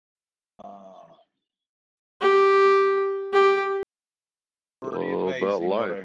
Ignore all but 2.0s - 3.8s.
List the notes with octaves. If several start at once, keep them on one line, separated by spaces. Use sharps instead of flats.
G4
G4